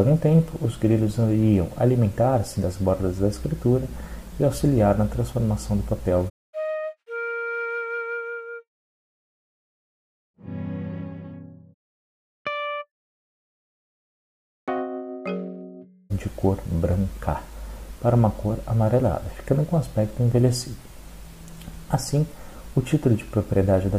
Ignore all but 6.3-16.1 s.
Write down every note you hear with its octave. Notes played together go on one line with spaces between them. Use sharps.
D#5
A#4
E2 G2 B2 E3 C#4
D5
C4 F#4 D#5 F5
F#3 G#4 A#4